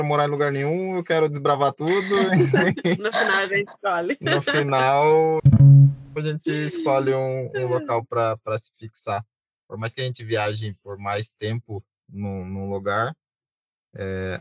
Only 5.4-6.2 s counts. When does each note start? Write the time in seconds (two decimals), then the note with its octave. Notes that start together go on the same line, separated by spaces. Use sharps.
5.45 C#3
5.52 A2
5.59 C#3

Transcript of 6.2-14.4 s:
a gente escolhe um, um local para se fixar. Por mais que a gente viaje por mais tempo num, num lugar, é,